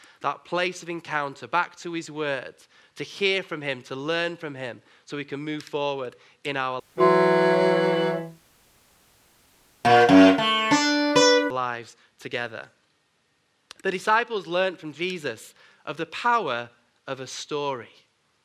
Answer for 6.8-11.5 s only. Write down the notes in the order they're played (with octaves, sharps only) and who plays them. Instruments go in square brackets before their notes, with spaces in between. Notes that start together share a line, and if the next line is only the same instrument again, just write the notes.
[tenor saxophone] E3 [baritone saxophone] F#3 [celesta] F#4 C6 [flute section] C#5 E5
[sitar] A#2
F#2
A3
D4
B4